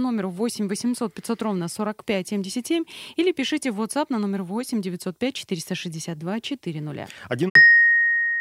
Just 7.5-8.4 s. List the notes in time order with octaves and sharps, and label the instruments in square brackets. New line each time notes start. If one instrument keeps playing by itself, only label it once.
[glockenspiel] A#6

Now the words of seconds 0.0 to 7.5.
номеру 8 800 500 ровно 45 77 или пишите в WhatsApp на номер 8 905 462 400. Один